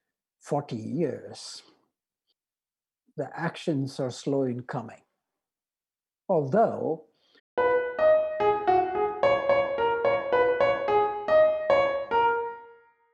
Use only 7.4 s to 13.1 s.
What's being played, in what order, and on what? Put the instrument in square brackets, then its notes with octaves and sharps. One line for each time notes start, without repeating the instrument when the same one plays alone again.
[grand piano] B4
D#5
G#4
F#4
G#4
C#5
C#5
A#4
C#5
B4
C#5
G#4
D#5
C#5
A#4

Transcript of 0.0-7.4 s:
40 years. The actions are slow in coming. Although